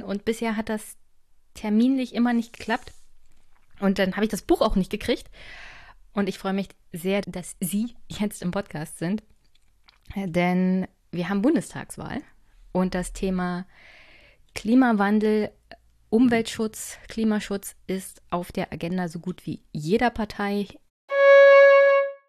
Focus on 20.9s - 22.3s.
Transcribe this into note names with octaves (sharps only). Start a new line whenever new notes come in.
C#5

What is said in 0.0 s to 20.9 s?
und bisher hat das terminlich immer nicht geklappt. Und dann habe ich das Buch auch nicht gekriegt. Und ich freue mich sehr, dass Sie jetzt im Podcast sind, denn wir haben Bundestagswahl und das Thema Klimawandel, Umweltschutz, Klimaschutz ist auf der Agenda so gut wie jeder Partei.